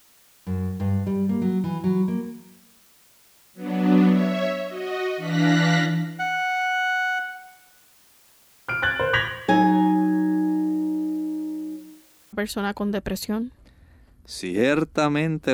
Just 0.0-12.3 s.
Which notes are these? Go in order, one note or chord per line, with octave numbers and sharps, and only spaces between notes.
F#2
G2
G3
A#3
F#3
E3
F#3
A#3
F#3 B3 D4
C#5 E5
F#4 D#5
E3 D4 F5 F#6 A#6 B6
F#5
F6 D7
F#6 G#6 A6 F#7
C5
G6 G#6 A#6 B6 F7 F#7
F#3 D#4 G#5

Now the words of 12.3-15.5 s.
persona con depresión? Ciertamente,